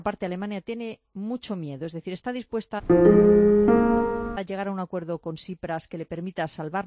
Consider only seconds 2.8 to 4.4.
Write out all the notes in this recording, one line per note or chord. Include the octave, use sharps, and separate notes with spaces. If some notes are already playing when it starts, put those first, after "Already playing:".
F3
G#3
A#3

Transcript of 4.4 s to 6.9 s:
a llegar a un acuerdo con Tsipras que le permita salvar